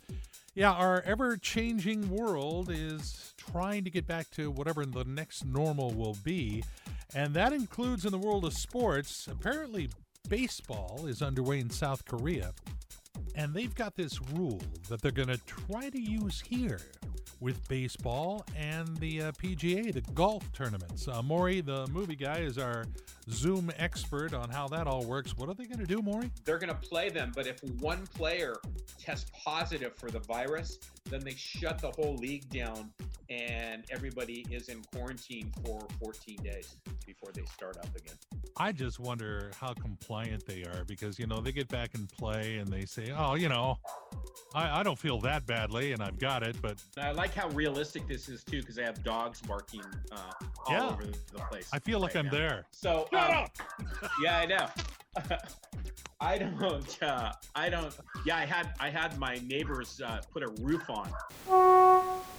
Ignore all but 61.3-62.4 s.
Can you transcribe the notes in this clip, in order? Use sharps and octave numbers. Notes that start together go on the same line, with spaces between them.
F#4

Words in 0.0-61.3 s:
Yeah, our ever changing world is trying to get back to whatever the next normal will be, and that includes in the world of sports. Apparently, baseball is underway in South Korea, and they've got this rule that they're going to try to use here with baseball and the uh, PGA, the golf tournaments. Uh, Maury, the movie guy, is our Zoom expert on how that all works. What are they going to do, Maury? They're going to play them, but if one player tests positive for the virus, then they shut the whole league down and everybody is in quarantine for 14 days before they start up again. I just wonder how compliant they are because, you know, they get back and play and they say, oh, you know, I, I don't feel that badly and I've got it, but I like how realistic this is too, because they have dogs barking uh, all Yeah. over the place. I feel like right I'm now. there. So, um, yeah, I know. I don't. Uh, I don't. Yeah, I had I had my neighbors uh, put a roof on